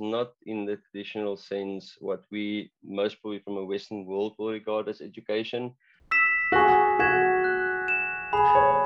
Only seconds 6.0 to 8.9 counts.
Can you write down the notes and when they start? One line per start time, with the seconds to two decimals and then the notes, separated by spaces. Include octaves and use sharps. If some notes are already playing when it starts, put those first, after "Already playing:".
6.11 E6 B6 E7
6.52 F#4
6.56 G#4 C#6
6.99 F#4 G#6 B6 E7
7.44 F#6
7.88 E7
8.33 G#4 B5
8.55 C#5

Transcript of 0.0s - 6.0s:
not in the traditional sense what we most probably from a Western world will regard as education,